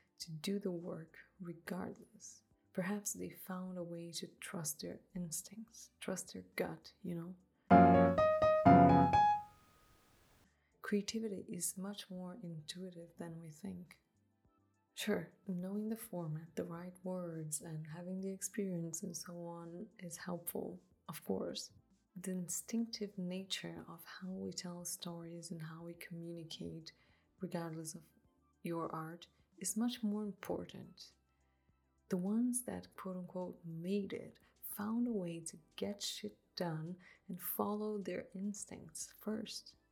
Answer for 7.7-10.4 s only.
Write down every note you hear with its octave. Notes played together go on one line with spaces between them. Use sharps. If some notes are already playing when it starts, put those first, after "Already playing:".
F#2 F3 A#3 C#4 F5
C#5
D#5
D#5
F#2 C#3 F3 B3 F5
G#5
G#5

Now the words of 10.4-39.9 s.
Creativity is much more intuitive than we think. Sure, knowing the format, the right words, and having the experience and so on is helpful, of course. The instinctive nature of how we tell stories and how we communicate, regardless of your art, is much more important. The ones that quote unquote made it found a way to get shit done and follow their instincts first.